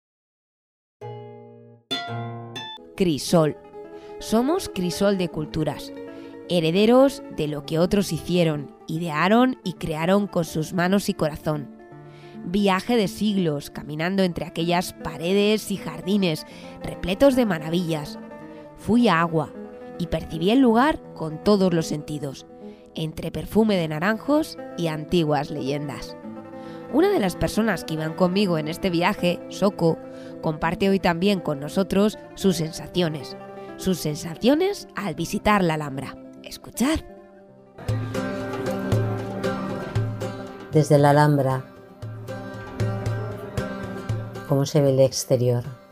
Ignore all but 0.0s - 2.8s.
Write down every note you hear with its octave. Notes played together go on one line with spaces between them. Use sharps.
A#2 G#4
F5 B5 C#6
D2 A#2 G5
A5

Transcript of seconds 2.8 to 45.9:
crisol. Somos crisol de culturas, herederos de lo que otros hicieron, idearon y crearon con sus manos y corazón viaje de siglos caminando entre aquellas paredes y jardines repletos de maravillas. Fui a agua y percibí el lugar con todos los sentidos, entre perfume de naranjos y antiguas leyendas. Una de las personas que iban conmigo en este viaje, Soko, comparte hoy también con nosotros sus sensaciones. Sus sensaciones al visitar la Alhambra. Escuchad. Desde la Alhambra cómo se ve el exterior,